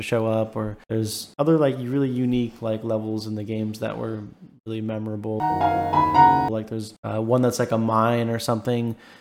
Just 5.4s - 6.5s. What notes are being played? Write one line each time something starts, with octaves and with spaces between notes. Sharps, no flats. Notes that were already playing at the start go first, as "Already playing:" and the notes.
Already playing: D#3 F#5 A#5
F#1
F5 G#5
F#1
D#2 G#5 B5
C#3 F#5 A#5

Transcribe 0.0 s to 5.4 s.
show up. Or there's other like really unique like levels in the games that were really memorable.